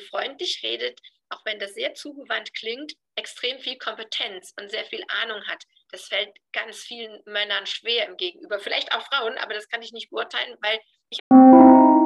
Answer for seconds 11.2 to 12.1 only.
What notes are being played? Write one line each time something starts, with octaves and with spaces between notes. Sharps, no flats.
C4
E4
D#4